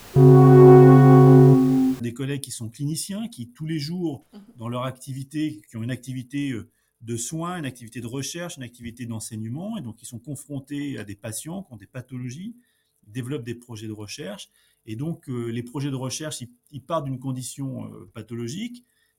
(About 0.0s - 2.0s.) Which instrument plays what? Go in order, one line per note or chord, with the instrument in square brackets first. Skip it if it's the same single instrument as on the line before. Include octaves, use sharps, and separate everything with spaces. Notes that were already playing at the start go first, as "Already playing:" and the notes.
[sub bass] C#3 [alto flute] C4 [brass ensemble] F#4